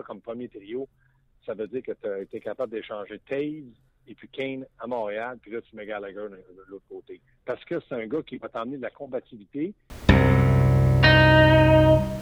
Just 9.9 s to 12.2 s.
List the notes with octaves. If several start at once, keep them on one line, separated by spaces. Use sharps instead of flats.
C2 F#2
D#4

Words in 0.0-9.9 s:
comme premier trio, ça veut dire que tu as été capable d'échanger Taze et puis Kane à Montréal, puis là, tu mets Gallagher de, l'autre côté. Parce que c'est un gars qui va t'emmener de la combativité,